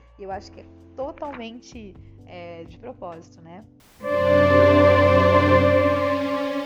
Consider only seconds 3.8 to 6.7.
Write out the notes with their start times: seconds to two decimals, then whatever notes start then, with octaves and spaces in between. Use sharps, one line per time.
4.02 F#2 C3 D4 C5 D5
5.57 C#4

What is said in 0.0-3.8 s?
e eu acho que é totalmente é, de propósito, né?